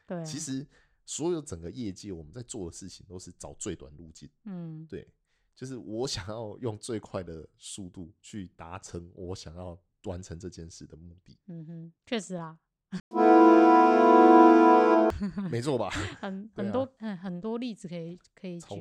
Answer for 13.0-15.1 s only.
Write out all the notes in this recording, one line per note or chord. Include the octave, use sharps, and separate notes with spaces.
A3 B3 E4 F4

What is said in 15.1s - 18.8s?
没错吧？很很多很很多例子可以可以举例。